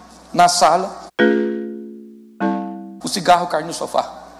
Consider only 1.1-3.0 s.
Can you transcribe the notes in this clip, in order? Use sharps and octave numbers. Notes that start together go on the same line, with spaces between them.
A3 C#4 F4 G#4 B4
G3 C4 E4 A4 D5